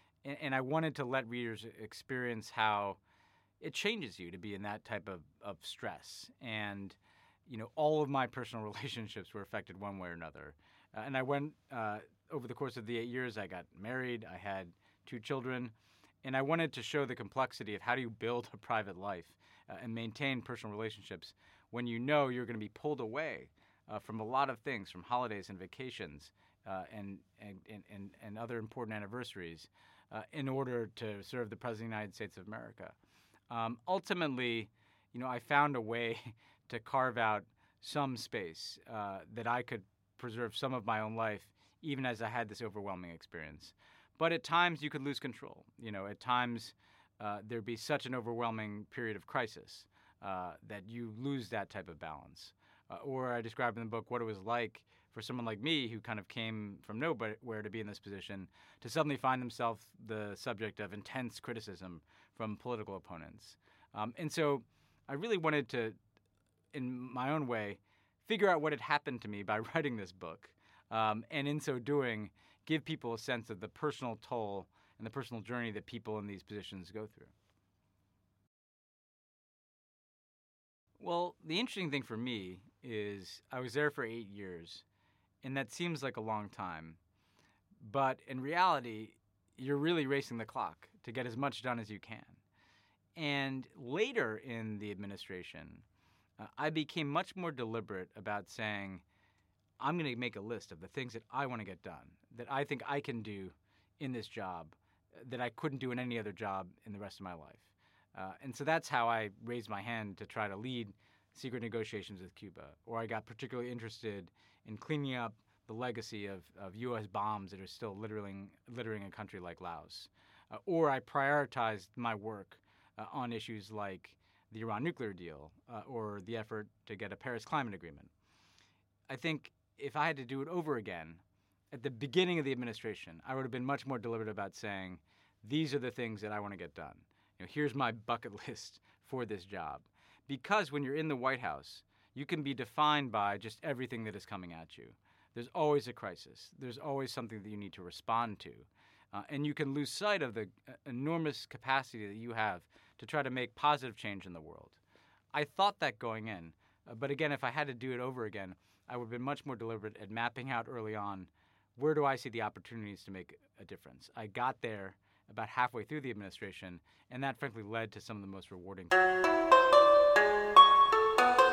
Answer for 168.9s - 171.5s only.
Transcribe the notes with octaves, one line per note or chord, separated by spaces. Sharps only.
F#3
E4
C5
D5
G#3
C#6
A4
B3
C5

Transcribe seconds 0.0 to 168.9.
and, and I wanted to let readers experience how it changes you to be in that type of, of stress. And, you know, all of my personal relationships were affected one way or another. Uh, and I went, uh, over the course of the eight years, I got married, I had two children, and I wanted to show the complexity of how do you build a private life uh, and maintain personal relationships when you know you're going to be pulled away uh, from a lot of things, from holidays and vacations uh, and, and, and, and other important anniversaries uh, in order to serve the President of the United States of America. Um, ultimately, you know, I found a way to carve out some space uh, that I could preserve some of my own life, even as I had this overwhelming experience. But at times, you could lose control. You know, at times, uh, there'd be such an overwhelming period of crisis uh, that you lose that type of balance. Uh, or I described in the book what it was like for someone like me who kind of came from nowhere to be in this position to suddenly find himself the subject of intense criticism from political opponents. Um, and so I really wanted to, in my own way, figure out what had happened to me by writing this book. Um, and in so doing, give people a sense of the personal toll and the personal journey that people in these positions go through. Well, the interesting thing for me is I was there for eight years, and that seems like a long time. But in reality, you're really racing the clock to get as much done as you can. And later in the administration, uh, I became much more deliberate about saying, I'm going to make a list of the things that I want to get done, that I think I can do in this job, that I couldn't do in any other job in the rest of my life. Uh, and so that's how I raised my hand to try to lead secret negotiations with Cuba. Or I got particularly interested in cleaning up the legacy of, of U.S. bombs that are still littering, littering a country like Laos. Uh, or I prioritized my work uh, on issues like the Iran nuclear deal uh, or the effort to get a Paris climate agreement. I think if I had to do it over again, at the beginning of the administration, I would have been much more deliberate about saying, these are the things that I want to get done know, here's my bucket list for this job. Because when you're in the White House, you can be defined by just everything that is coming at you. There's always a crisis. There's always something that you need to respond to. Uh, and you can lose sight of the uh, enormous capacity that you have to try to make positive change in the world. I thought that going in, uh, but again, if I had to do it over again, I would have been much more deliberate at mapping out early on where do I see the opportunities to make a difference. I got there about halfway through the administration, and that frankly led to some of the most rewarding